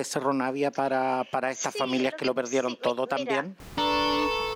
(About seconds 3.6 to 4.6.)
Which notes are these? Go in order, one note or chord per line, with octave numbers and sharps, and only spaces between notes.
D4 A4 B4 A#5 C#6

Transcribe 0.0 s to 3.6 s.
Cerro Navia para, para estas familias que, lo perdieron todo también?